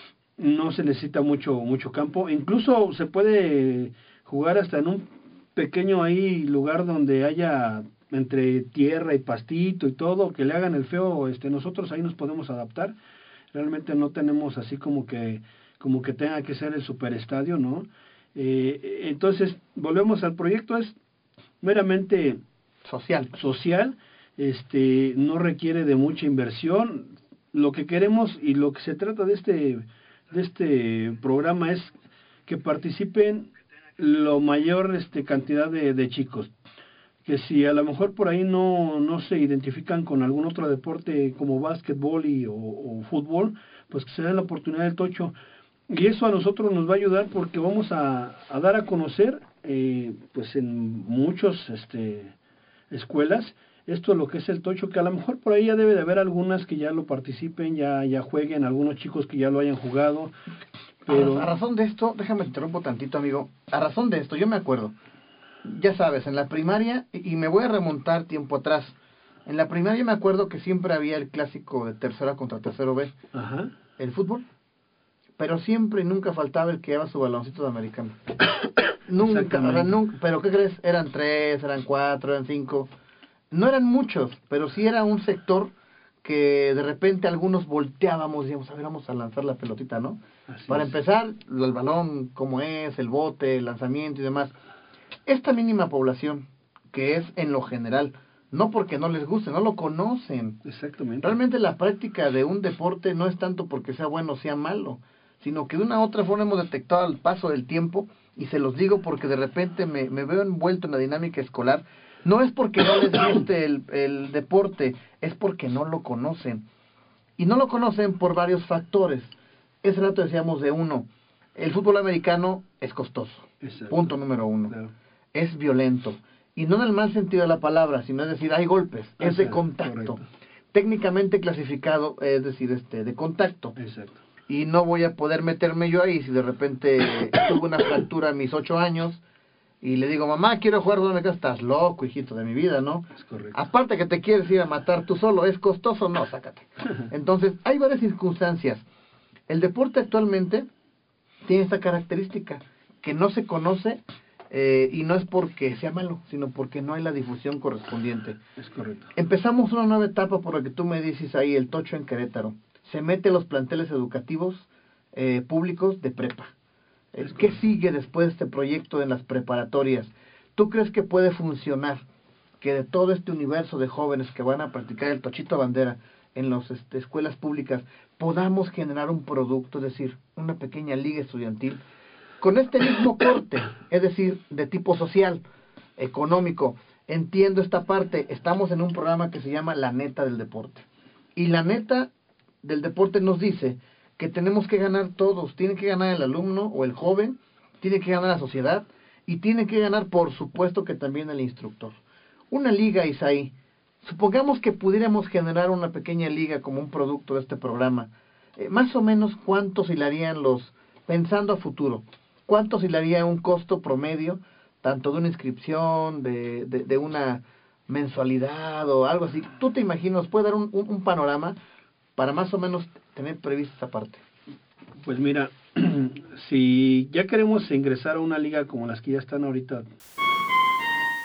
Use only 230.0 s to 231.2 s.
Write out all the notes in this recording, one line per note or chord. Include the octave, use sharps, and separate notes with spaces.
C#6
C6
A#5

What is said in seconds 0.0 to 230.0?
No se necesita mucho mucho campo, incluso se puede jugar hasta en un pequeño ahí lugar donde haya entre tierra y pastito y todo, que le hagan el feo, este nosotros ahí nos podemos adaptar. Realmente no tenemos así como que como que tenga que ser el superestadio, ¿no? Eh, entonces, volvemos al proyecto, es meramente Social. social, este, no requiere de mucha inversión. Lo que queremos y lo que se trata de este, de este programa es que participen lo mayor este, cantidad de, chicos. Que si a lo mejor por ahí no, no se identifican con algún otro deporte como básquetbol y, o, fútbol, pues que se den la oportunidad del tocho. Y eso a nosotros nos va a ayudar porque vamos a, a dar a conocer, eh, pues en muchos este, escuelas, esto es lo que es el tocho, que a lo mejor por ahí ya debe de haber algunas que ya lo participen, ya, ya jueguen, algunos chicos que ya lo hayan jugado, pero... A, razón de esto, déjame te interrumpo tantito, amigo. A razón de esto, yo me acuerdo. Ya sabes, en la primaria, y me voy a remontar tiempo atrás. En la primaria me acuerdo que siempre había el clásico de tercera contra tercero B, Ajá. el fútbol. Pero siempre y nunca faltaba el que lleva su baloncito de americano. nunca, Exactamente. o sea, nunca, pero ¿qué crees? Eran tres, eran cuatro, eran cinco. No eran muchos, pero sí era un sector que de repente algunos volteábamos y decíamos, a ver, vamos a lanzar la pelotita, ¿no? Así Para es. empezar, el balón, cómo es, el bote, el lanzamiento y demás. Esta mínima población, que es en lo general, no porque no les guste, no lo conocen. Exactamente. Realmente la práctica de un deporte no es tanto porque sea bueno o sea malo, sino que de una u otra forma hemos detectado al paso del tiempo, y se los digo porque de repente me, me veo envuelto en la dinámica escolar, no es porque no les guste el, el deporte, es porque no lo conocen. Y no lo conocen por varios factores. Ese rato decíamos de uno, el fútbol americano es costoso, Exacto. punto número uno. Claro. Es violento. Y no en el mal sentido de la palabra, sino es decir, hay golpes, es de contacto. correcto. técnicamente clasificado, es decir, este, de contacto. Exacto. Y no voy a poder meterme yo ahí si de repente tuve una fractura a mis ocho años y le digo, mamá, quiero jugar donde estás loco, hijito de mi vida, ¿no? Es correcto. Aparte que te quieres ir a matar tú solo, ¿es costoso? No, sácate. Entonces, hay varias circunstancias. El deporte actualmente tiene esta característica, que no se conoce eh, y no es porque sea malo, sino porque no hay la difusión correspondiente. Es correcto. Empezamos una nueva etapa por la que tú me dices ahí, el Tocho en Querétaro. Se mete los planteles educativos eh, públicos de prepa. ¿Qué sigue después de este proyecto en las preparatorias? ¿Tú crees que puede funcionar que de todo este universo de jóvenes que van a practicar el tochito bandera en las este, escuelas públicas podamos generar un producto, es decir, una pequeña liga estudiantil con este mismo corte, es decir, de tipo social, económico? Entiendo esta parte, estamos en un programa que se llama La Neta del Deporte. Y la neta del deporte nos dice que tenemos que ganar todos. Tiene que ganar el alumno o el joven, tiene que ganar la sociedad y tiene que ganar, por supuesto, que también el instructor. Una liga, Isaí. Supongamos que pudiéramos generar una pequeña liga como un producto de este programa. Eh, más o menos, ¿cuánto oscilarían los, pensando a futuro, cuánto oscilaría un costo promedio, tanto de una inscripción, de, de, de una mensualidad o algo así? ¿Tú te imaginas, puede dar un, un panorama para más o menos tener prevista esta parte? Pues mira, si ya queremos ingresar a una liga como las que ya están ahorita.